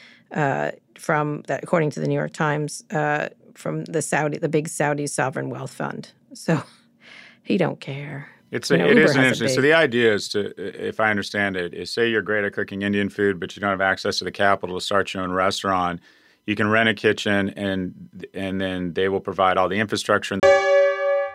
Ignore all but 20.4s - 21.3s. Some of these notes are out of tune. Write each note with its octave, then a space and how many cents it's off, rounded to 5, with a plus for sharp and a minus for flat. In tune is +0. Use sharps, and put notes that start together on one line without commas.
G4 +0 C#5 +30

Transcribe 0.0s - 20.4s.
uh, from that, according to the New York Times, uh, from the Saudi, the big Saudi sovereign wealth fund. So he don't care. It's a, you know, it is an interesting. So the idea is to, if I understand it, is say you're great at cooking Indian food, but you don't have access to the capital to start your own restaurant you can rent a kitchen and and then they will provide all the infrastructure and